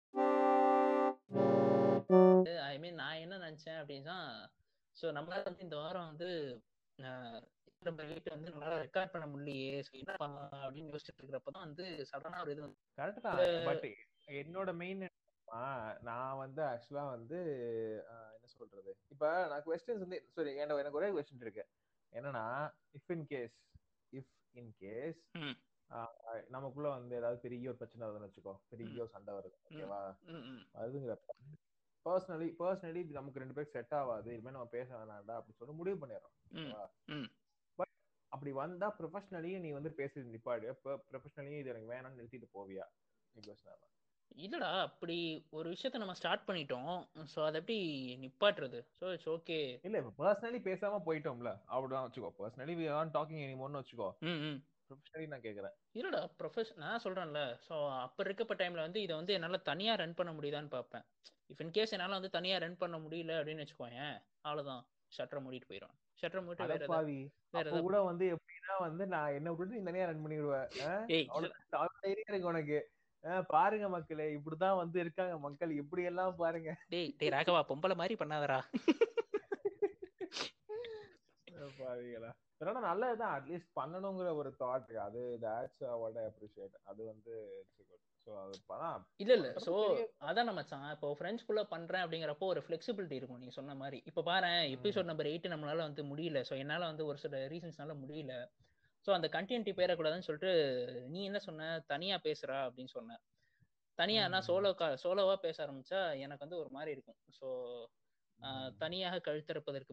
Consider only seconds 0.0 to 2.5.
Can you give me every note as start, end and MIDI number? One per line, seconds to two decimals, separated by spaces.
0.16 1.08 60
0.16 1.08 62
0.16 1.08 67
1.31 1.97 46
1.31 1.97 49
1.31 1.97 55
2.10 2.40 54
2.10 2.32 74